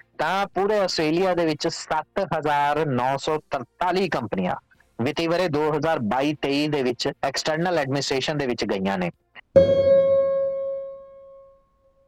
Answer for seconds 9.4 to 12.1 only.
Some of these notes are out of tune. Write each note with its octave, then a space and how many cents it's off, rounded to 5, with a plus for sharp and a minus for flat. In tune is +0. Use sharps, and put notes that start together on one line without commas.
C#5 -30